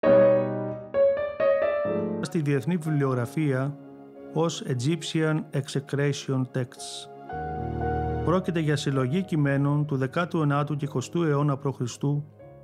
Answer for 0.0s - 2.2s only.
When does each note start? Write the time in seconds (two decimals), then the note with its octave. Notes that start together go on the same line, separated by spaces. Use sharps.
0.03 B2 G3 B3 D#4 C#5 D#5
0.94 C#5
1.17 D5
1.40 C#5 D#5
1.62 D5 E5
1.85 G#2 F3 A3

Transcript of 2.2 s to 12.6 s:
στη διεθνή βιβλιογραφία ως Egyptian Execration Texts. Πρόκειται για συλλογή κειμένων του 19ου και 20ου αιώνα π.Χ.